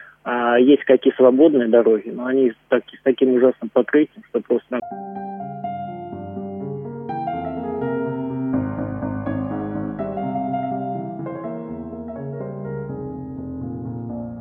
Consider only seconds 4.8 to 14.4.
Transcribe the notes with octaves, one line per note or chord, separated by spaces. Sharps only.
F5
G3 G5
G3 G5
C#3 F5
G2 F5
F3
G2
G3
C#3
A#3
E3 G5
F5
F2
E5
A#3
G#4
C3 A#4
C3
C3
G#1
G#1
G#1
G#1 C#5
G#2
G#1
G3 E5
F5
C3
F5
C3
F5
E5
G3 F5
E3
E3
C5
C#5
A#3 E5
E2
A#3
E5
C#3 C#5
A#4
G3 C5
C#2 A#4
F1 G#4
F1
F1
A#2
A#2
A#1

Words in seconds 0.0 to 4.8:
А есть какие свободные дороги, но они так, с таким ужасным покрытием, что просто на